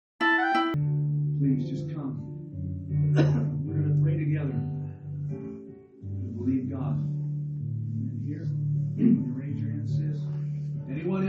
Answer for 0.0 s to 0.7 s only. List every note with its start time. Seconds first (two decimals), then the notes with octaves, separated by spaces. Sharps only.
0.21 E4 A5
0.38 F#5
0.43 G5
0.55 E4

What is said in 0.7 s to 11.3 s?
Please just come. We're going to pray together. Believe God. And here, you raise your hand, sis. Anyone